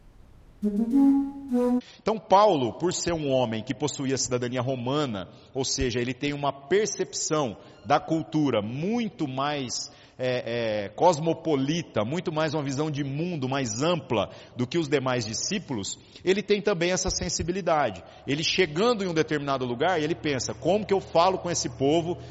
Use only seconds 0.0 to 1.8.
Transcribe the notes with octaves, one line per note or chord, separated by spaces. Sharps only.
G#3
A#3
C#4
B3